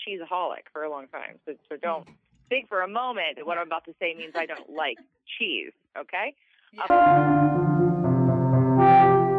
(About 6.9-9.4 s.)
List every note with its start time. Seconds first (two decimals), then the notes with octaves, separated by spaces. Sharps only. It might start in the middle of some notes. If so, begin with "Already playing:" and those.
Already playing: D4 F4
7.06 D3
7.30 D3
7.55 F3
7.79 F3
8.04 C3
8.28 C3
8.53 C3
8.77 F3 G4
9.02 G4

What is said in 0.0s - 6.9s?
cheeseaholic for a long time. So, so don't think for a moment that what I'm about to say means I don't like cheese. Okay, uh, yeah. uh,